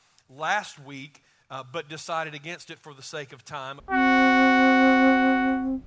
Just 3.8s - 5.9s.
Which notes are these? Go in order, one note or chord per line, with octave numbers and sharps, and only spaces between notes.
C4 F#4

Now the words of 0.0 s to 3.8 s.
last week, uh, but decided against it for the sake of time.